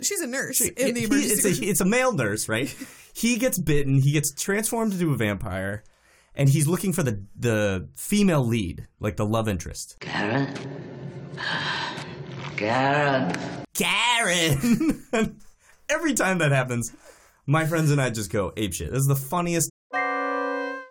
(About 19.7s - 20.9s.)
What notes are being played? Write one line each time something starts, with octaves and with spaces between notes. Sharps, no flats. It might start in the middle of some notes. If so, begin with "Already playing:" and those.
C#4 B4 C5 D5 F#5 A#6 C7